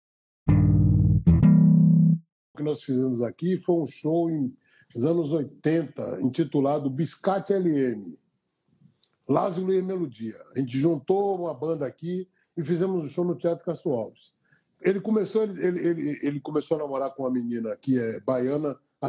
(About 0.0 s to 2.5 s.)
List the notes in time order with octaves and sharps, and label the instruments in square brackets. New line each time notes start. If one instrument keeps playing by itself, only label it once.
[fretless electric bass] A#1 G2 D#3 D4
D#1 B1 E2 E3
E3 G3 A#3